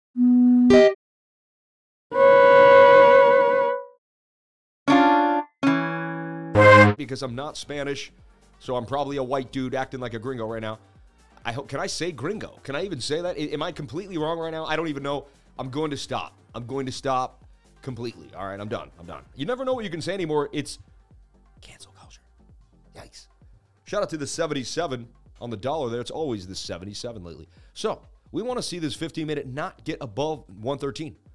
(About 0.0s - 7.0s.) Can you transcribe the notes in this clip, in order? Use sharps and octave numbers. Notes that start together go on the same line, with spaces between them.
B3
G4 D#5
B4 C#5
C#4 D4 F4
E3 C#4
G#2 C5